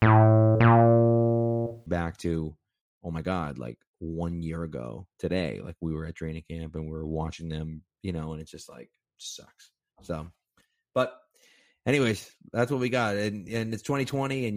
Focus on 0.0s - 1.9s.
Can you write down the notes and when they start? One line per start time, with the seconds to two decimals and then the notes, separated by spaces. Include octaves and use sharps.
0.02 A2
0.60 A#2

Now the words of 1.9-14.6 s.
back to oh my god, like one year ago today. Like we were at training camp and we were watching them, you know, and it's just like sucks. So, but anyways, that's what we got, and and it's 2020, and